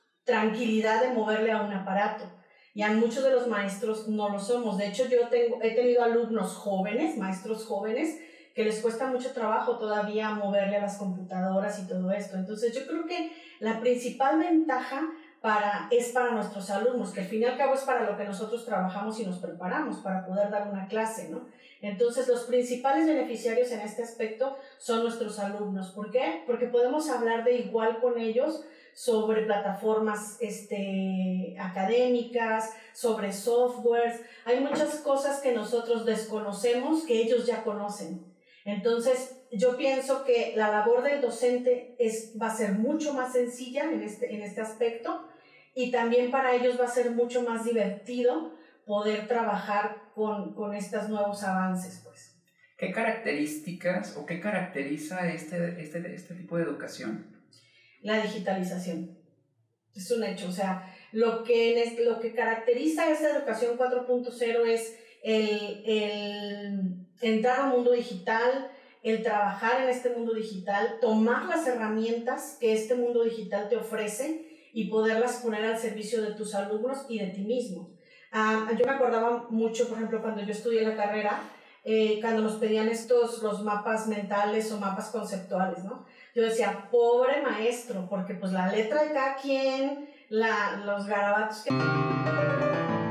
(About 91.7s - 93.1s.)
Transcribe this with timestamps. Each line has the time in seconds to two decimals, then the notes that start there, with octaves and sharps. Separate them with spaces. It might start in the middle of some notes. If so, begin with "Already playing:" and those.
Already playing: C3
91.80 D#3
91.95 C3
92.10 C3
92.26 D#3 D#5
92.38 D#3 D5
92.49 C#5
92.57 C3 D5
92.73 E3
92.89 A2